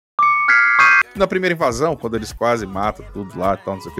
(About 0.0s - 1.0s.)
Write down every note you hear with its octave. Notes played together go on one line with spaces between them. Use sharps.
D6 C#7
F6 F#6 G#6 B6 C7
C#6 D#6 G6 C7 D#7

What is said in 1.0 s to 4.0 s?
na primeira invasão, quando eles quase matam tudo lá e tal, não sei o que,